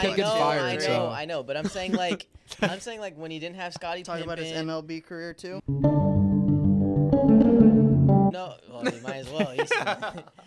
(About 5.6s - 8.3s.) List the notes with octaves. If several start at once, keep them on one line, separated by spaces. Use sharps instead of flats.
C#3
D3 D4
G2
G2
D3
D3
G2
G2
D3
D3 C#4
G2 A3
C#4
G2 A#3
D3 A3
C#3
F2
G3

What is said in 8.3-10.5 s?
No, well, he might as well. He's- uh,